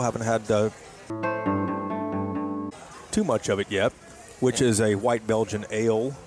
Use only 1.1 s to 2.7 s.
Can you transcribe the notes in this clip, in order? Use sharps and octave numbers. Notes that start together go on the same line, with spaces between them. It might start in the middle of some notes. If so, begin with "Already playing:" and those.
Already playing: A2
A3 C5
G2
G2
A3
G2
G2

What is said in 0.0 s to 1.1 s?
Haven't had uh,